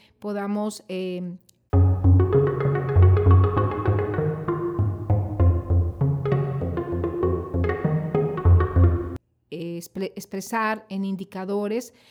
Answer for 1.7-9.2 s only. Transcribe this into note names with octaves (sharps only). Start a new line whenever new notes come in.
F#2 G#4
F#2
F#4
C#3 G#4
F#4
C#3 G#4
F#4
G#4
F#2
F#4
G#4
F#2 F#4
G#4
G#2 F#4
G#4
G#2 F#4
G#4
D#3 F#4
D#3 F4
G#2
G#2
F2 F4
F2
C#3
G#4
C#3 F#4
F2
F4
F2
F4
F2 F#4
F2
G#4
F#4
D#3
D#3 G#4
F#4
F2
F#4
F2
F4